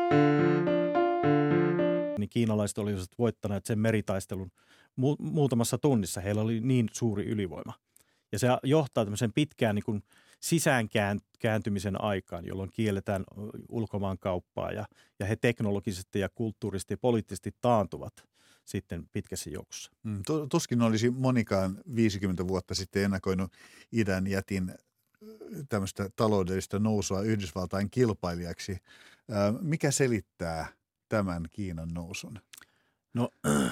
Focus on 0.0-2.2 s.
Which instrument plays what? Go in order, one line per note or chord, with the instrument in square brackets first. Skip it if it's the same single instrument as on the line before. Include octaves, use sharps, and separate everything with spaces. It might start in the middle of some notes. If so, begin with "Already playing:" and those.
Already playing: [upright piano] F4
D3
F3
D4
F4
D3
F3
D4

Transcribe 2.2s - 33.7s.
niin kiinalaiset olisivat voittaneet sen meritaistelun mu- muutamassa tunnissa. Heillä oli niin suuri ylivoima. Ja se johtaa tämmöisen pitkään niin kuin sisäänkääntymisen aikaan, jolloin kielletään ulkomaan kauppaa ja, ja he teknologisesti ja kulttuurisesti ja poliittisesti taantuvat sitten pitkässä juoksussa. Mm, tuskin olisi monikaan 50 vuotta sitten ennakoinut idän jätin tämmöistä taloudellista nousua Yhdysvaltain kilpailijaksi. Mikä selittää tämän Kiinan nousun? No